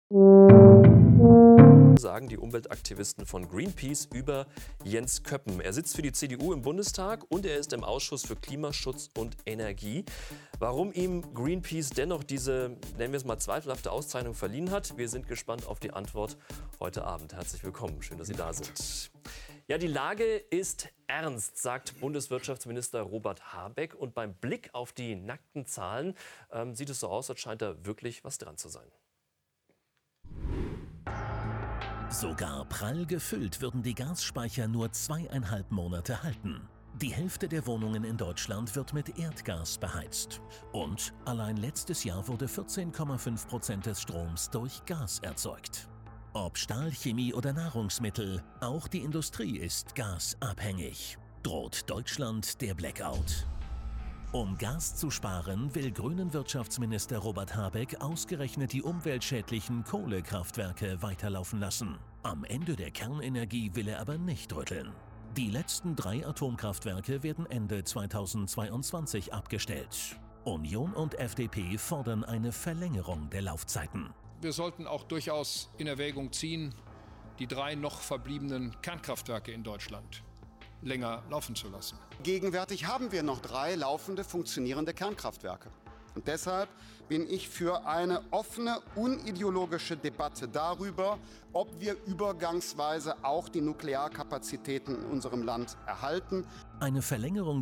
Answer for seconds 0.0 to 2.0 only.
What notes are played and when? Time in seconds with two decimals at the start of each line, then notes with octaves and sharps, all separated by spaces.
0.13 G3
0.49 G#2 B2 A3
0.84 B1 E2 A2
1.18 A#3
1.58 A2 D3 C4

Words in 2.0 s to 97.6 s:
sagen die Umweltaktivisten von Greenpeace über Jens Köppen. Er sitzt für die CDU im Bundestag und er ist im Ausschuss für Klimaschutz und Energie. Warum ihm Greenpeace dennoch diese, nennen wir es mal, zweifelhafte Auszeichnung verliehen hat, wir sind gespannt auf die Antwort heute Abend. Herzlich willkommen, schön, dass Sie da sind. Ja, die Lage ist ernst, sagt Bundeswirtschaftsminister Robert Habeck. Und beim Blick auf die nackten Zahlen ähm, sieht es so aus, als scheint da wirklich was dran zu sein. Sogar prall gefüllt würden die Gasspeicher nur zweieinhalb Monate halten. Die Hälfte der Wohnungen in Deutschland wird mit Erdgas beheizt. Und allein letztes Jahr wurde 14,5 Prozent des Stroms durch Gas erzeugt. Ob Stahl, Chemie oder Nahrungsmittel, auch die Industrie ist gasabhängig. Droht Deutschland der Blackout? Um Gas zu sparen, will Grünen Wirtschaftsminister Robert Habeck ausgerechnet die umweltschädlichen Kohlekraftwerke weiterlaufen lassen. Am Ende der Kernenergie will er aber nicht rütteln. Die letzten drei Atomkraftwerke werden Ende 2022 abgestellt. Union und FDP fordern eine Verlängerung der Laufzeiten. Wir sollten auch durchaus in Erwägung ziehen, die drei noch verbliebenen Kernkraftwerke in Deutschland länger laufen zu lassen. Gegenwärtig haben wir noch drei laufende, funktionierende Kernkraftwerke. Und deshalb bin ich für eine offene, unideologische Debatte darüber, ob wir übergangsweise auch die Nuklearkapazitäten in unserem Land erhalten. Eine Verlängerung